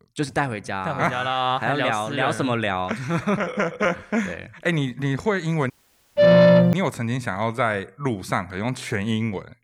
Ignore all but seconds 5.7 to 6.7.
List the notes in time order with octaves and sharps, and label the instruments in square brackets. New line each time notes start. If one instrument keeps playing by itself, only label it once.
[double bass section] B2 F3 [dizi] D5